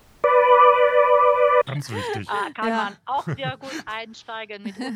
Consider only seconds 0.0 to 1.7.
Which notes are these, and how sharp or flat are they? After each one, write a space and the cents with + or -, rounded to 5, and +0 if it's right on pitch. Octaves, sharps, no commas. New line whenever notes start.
B4 +0 D5 +0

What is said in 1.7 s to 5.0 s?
Ganz wichtig. Äh, kann ja. man auch sehr gut einsteigen mit